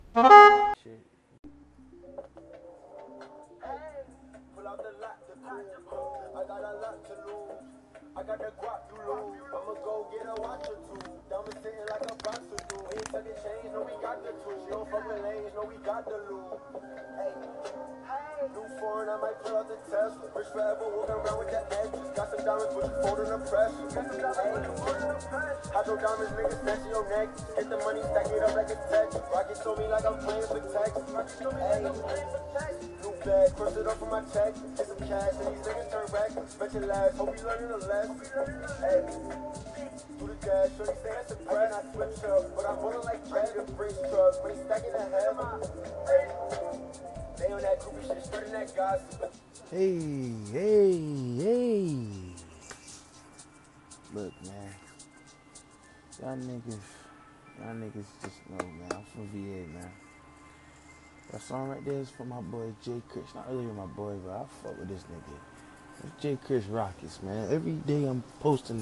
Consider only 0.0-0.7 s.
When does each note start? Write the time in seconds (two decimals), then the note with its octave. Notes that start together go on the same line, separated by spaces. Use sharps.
0.16 A#3
0.23 C4
0.30 G#4